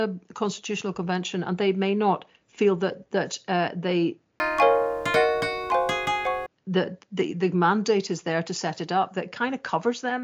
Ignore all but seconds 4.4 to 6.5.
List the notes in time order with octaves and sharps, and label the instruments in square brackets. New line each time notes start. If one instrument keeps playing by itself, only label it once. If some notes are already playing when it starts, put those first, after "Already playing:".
Already playing: [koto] D#4 F4
[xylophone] A#4 C#5 F5 G#5 C#6
[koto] F4
[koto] F#4 [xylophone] A#4 D#5 F#5
[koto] F#4
[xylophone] C5 F5 G#5 C6
[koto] G#4
G#4
[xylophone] C5 F#5 C#6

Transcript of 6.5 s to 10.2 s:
that the, the mandate is there to set it up that kind of covers them